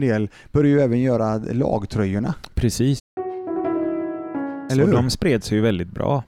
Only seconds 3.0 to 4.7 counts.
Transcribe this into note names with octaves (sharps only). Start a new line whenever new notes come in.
F#4
E4
F#4
E4
D#4
C#4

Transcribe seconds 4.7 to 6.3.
Eller och hur? de spred sig ju väldigt bra.